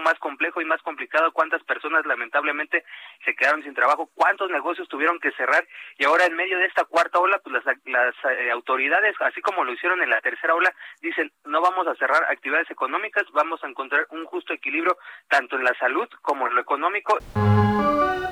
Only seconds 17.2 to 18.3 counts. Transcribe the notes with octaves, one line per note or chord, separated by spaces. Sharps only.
G#2
G#3
D4
F#4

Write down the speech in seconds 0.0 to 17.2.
más complejo y más complicado. ¿Cuántas personas lamentablemente se quedaron sin trabajo? ¿Cuántos negocios tuvieron que cerrar? Y ahora en medio de esta cuarta ola, pues las, las eh, autoridades, así como lo hicieron en la tercera ola, dicen no vamos a cerrar actividades económicas, vamos a encontrar un justo equilibrio tanto en la salud como en lo económico